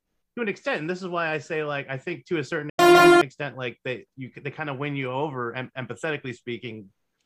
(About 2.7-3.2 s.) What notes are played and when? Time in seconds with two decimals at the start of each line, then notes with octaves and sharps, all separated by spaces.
2.79 F4
2.95 F4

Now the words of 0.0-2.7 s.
to an extent and this is why i say like i think to a certain